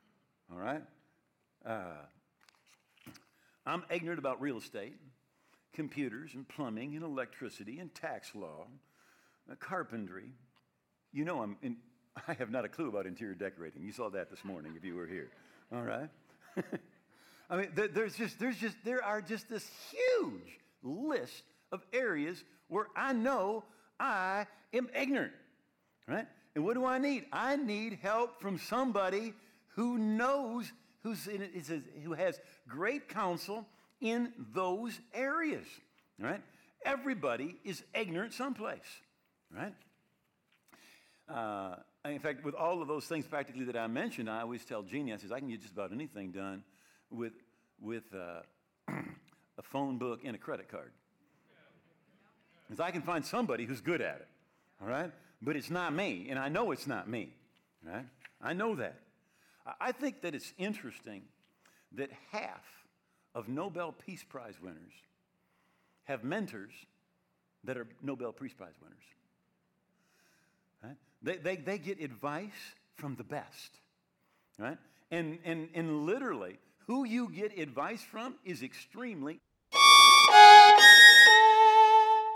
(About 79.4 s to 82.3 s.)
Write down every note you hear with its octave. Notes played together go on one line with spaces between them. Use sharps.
C#6 D6
G#4 F#5
G#6 A#6
A4